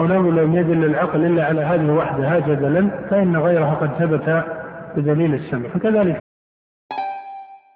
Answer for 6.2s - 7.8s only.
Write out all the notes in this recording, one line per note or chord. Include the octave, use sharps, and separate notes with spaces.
G#5
G5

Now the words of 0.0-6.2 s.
لو لم يدل العقل إلا على هذه وحدها جدلا فإن غيرها قد ثبت بدليل السمع. فكذلك